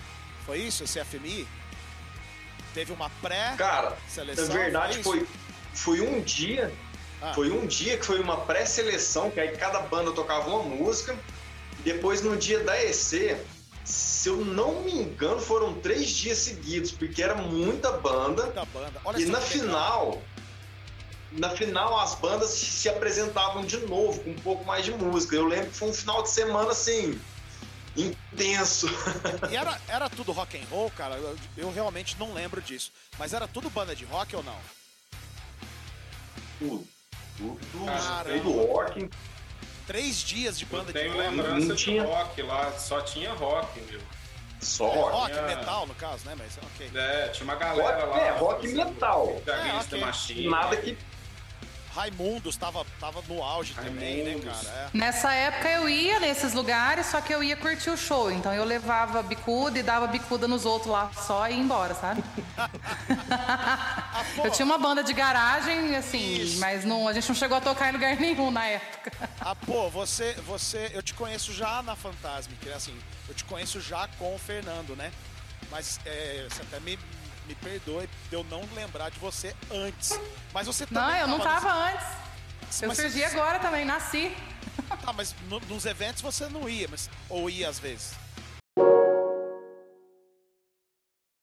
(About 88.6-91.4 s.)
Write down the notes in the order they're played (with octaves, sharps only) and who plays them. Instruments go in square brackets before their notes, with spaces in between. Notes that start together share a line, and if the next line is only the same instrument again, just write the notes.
[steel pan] F#4 A#4 C#5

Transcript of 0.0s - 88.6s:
Foi isso, esse FMI? Teve uma pré Cara, na verdade foi, foi um dia. Ah. Foi um dia que foi uma pré-seleção, que aí cada banda tocava uma música. Depois no dia da EC, se eu não me engano, foram três dias seguidos, porque era muita banda. Muita banda. Olha e na final, na final as bandas se apresentavam de novo com um pouco mais de música. Eu lembro que foi um final de semana assim intenso. E era, era tudo rock and roll, cara? Eu, eu realmente não lembro disso. Mas era tudo banda de rock ou não? Tudo. Tudo, tudo rock. Três dias de banda eu tenho de rock. lembrança não tinha... de rock lá, só tinha rock, meu. Só é, rock. rock tinha... metal, no caso, né? Mas ok. É, tinha uma galera rock, lá. É, rock metal. É, okay. Nada que Raimundos tava, tava no auge Raimundos. também, né, cara? É. Nessa época eu ia nesses lugares, só que eu ia curtir o show. Então eu levava bicuda e dava bicuda nos outros lá só e ia embora, sabe? ah, eu tinha uma banda de garagem, assim, Isso. mas não, a gente não chegou a tocar em lugar nenhum na época. ah, pô, você, você, eu te conheço já na Fantasmic, assim, eu te conheço já com o Fernando, né? Mas é, você até me, me perdoe de eu não lembrar de você antes. Mas você também. Não, eu não tava antes. Eu mas surgi você... agora também, nasci. Tá, mas no, nos eventos você não ia, mas ou ia às vezes?